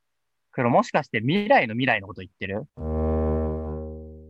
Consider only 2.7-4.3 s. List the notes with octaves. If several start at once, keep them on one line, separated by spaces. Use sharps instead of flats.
D#2